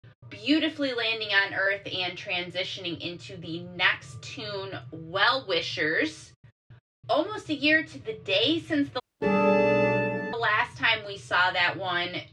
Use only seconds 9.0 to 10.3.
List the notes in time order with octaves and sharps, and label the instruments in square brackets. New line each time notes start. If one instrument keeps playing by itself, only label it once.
[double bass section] B1 [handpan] G3 G#4 A4 [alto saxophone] D4 [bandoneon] A5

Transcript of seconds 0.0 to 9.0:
beautifully landing on Earth and transitioning into the next tune, Well Wishers. almost a year to the day since the